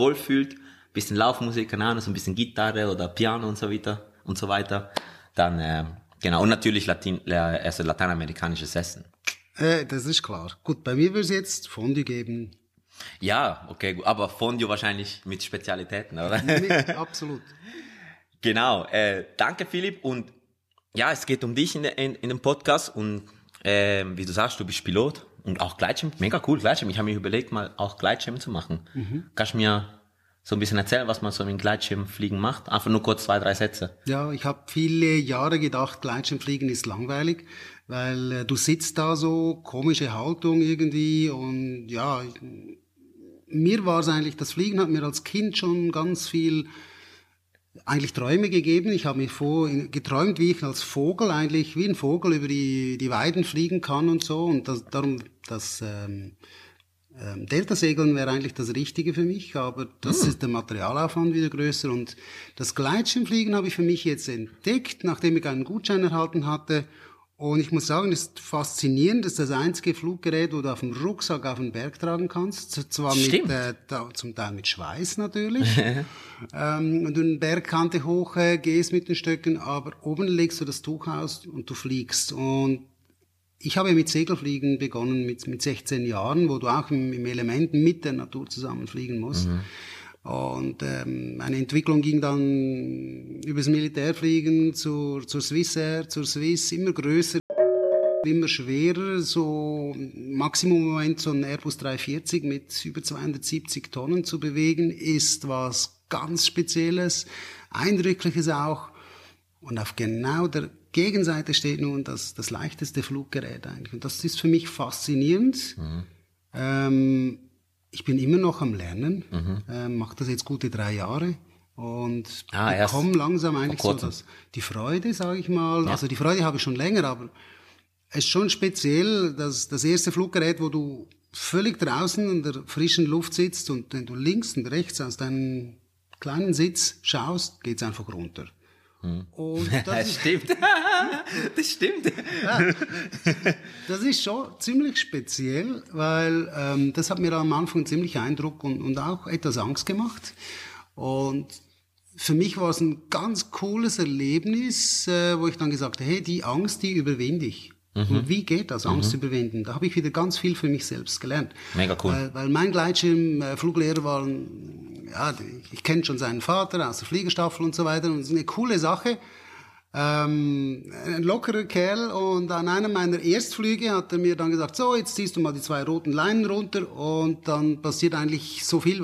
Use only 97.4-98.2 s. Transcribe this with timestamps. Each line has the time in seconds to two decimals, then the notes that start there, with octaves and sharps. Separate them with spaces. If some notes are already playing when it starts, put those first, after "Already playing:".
97.50 D5
97.58 F#4 D#5
97.75 D5
97.83 C#5
97.92 D#5
98.03 D#5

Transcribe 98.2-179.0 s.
immer schwerer. So Maximum im Moment so ein Airbus 340 mit über 270 Tonnen zu bewegen, ist was ganz Spezielles, Eindrückliches auch. Und auf genau der Gegenseite steht nun das, das leichteste Fluggerät eigentlich. Und das ist für mich faszinierend. Mhm. Ähm, ich bin immer noch am Lernen, Mhm. ähm, mache das jetzt gute drei Jahre und Ah, bekomme langsam eigentlich so vor kurzem. das, die Freude, sage ich mal. Also die Freude habe ich schon länger, aber es ist schon speziell, dass das erste Fluggerät, wo du völlig draußen in der frischen Luft sitzt und wenn du links und rechts aus deinem kleinen Sitz schaust, geht's einfach runter. Und das Das ist, stimmt. das stimmt. das ist schon ziemlich speziell, weil ähm, das hat mir am Anfang ziemlich Eindruck und, und auch etwas Angst gemacht. Und für mich war es ein ganz cooles Erlebnis, äh, wo ich dann gesagt habe, hey, die Angst, die überwinde ich. Und wie geht das, Angst überwinden? Da habe ich wieder ganz viel für mich selbst gelernt. Mega cool. Weil, weil mein Gleitschirm-Fluglehrer war, ein- ja, ich kenne schon seinen Vater aus der Fliegerstaffel und so weiter. Und es ist eine coole Sache. Ähm, ein lockerer Kerl und an einem meiner Erstflüge hat er mir dann gesagt, so, jetzt ziehst du mal die zwei roten Leinen runter und dann passiert eigentlich so viel,